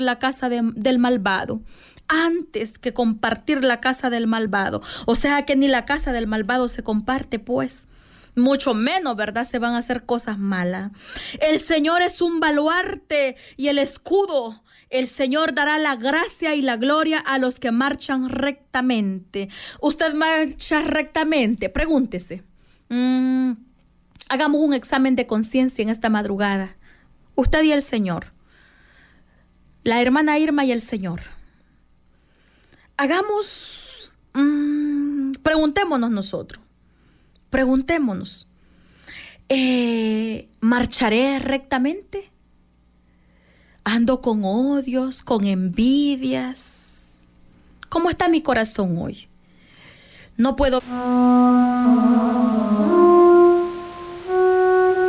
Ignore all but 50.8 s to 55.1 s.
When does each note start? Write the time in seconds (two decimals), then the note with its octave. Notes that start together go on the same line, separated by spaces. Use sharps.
50.84 B3
51.52 B3
51.85 A3
51.94 B3
52.02 A3
52.11 B3
52.18 A3
52.27 B3
52.35 A3
52.54 G#3
52.80 D4
52.88 F4
54.24 F#4
54.92 F#4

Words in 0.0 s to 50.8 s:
la casa del malvado antes que compartir la casa del malvado. O sea que ni la casa del malvado se comparte, pues. Mucho menos, ¿verdad? Se van a hacer cosas malas. El Señor es un baluarte y el escudo. El Señor dará la gracia y la gloria a los que marchan rectamente. ¿Usted marcha rectamente? Pregúntese. Mm, hagamos un examen de conciencia en esta madrugada. Usted y el Señor. La hermana Irma y el Señor. Hagamos, mm, preguntémonos nosotros, Preguntémonos, eh, ¿marcharé rectamente? ¿Ando con odios, con envidias? ¿Cómo está mi corazón hoy? No puedo